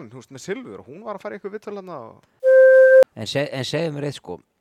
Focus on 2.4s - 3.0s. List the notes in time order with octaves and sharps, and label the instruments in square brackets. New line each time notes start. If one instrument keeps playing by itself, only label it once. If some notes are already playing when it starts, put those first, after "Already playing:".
[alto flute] C5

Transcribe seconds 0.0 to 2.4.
hann þú veist, með Silfur og hún var að fara í eitthvað viðtöl hann og...